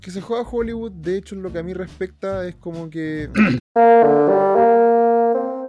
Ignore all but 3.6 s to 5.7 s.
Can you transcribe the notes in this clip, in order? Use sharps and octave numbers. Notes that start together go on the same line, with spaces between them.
A#3
D3
G3
A#3
C4